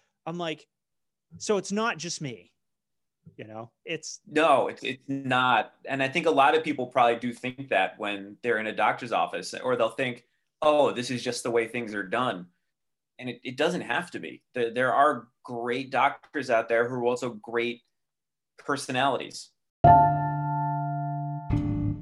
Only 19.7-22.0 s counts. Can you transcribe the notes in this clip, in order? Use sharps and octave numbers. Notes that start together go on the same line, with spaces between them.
D3 F5 A5
D1 G#1 D4